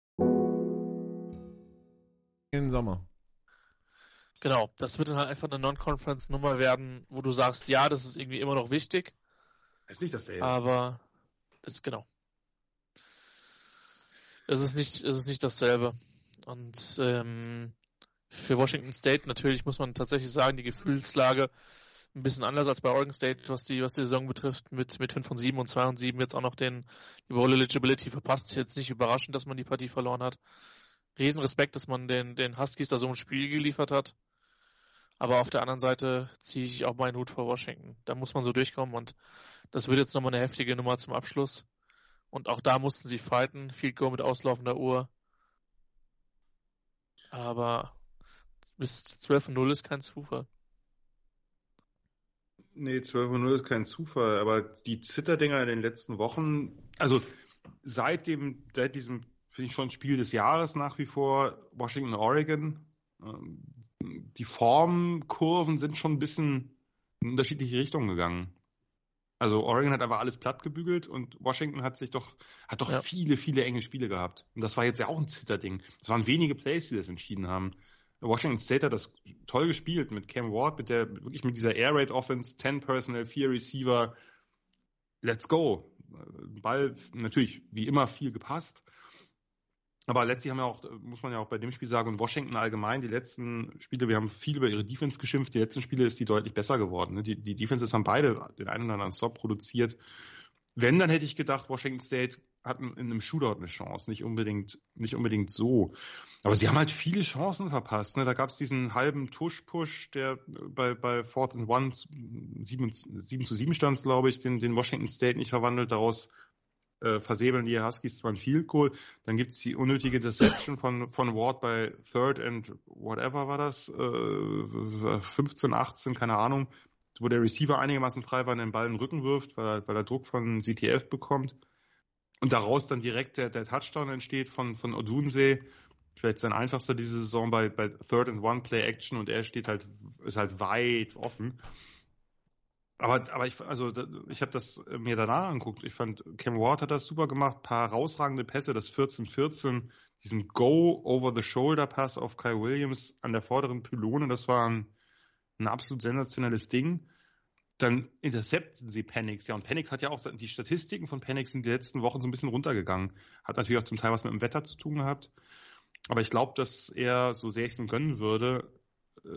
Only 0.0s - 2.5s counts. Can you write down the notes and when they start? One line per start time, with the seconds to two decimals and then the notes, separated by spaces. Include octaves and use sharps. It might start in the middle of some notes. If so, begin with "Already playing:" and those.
0.19 F3 G#3 B3 F#4